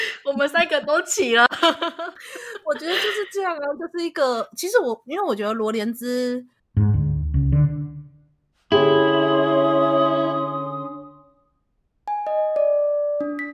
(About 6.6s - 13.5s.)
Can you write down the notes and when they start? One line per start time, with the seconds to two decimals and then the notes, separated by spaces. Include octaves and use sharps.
6.77 G#2
6.94 D2
7.34 C#2
7.52 D3
8.72 D3 C#4 E4 G4 G#4 C6 D#6
12.08 G#5
12.27 D#5
12.56 D5
13.21 D4
13.39 B6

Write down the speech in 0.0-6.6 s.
我们三个都齐了。我觉得就是这样啊，就是一个，其实我因为我觉得罗莲兹。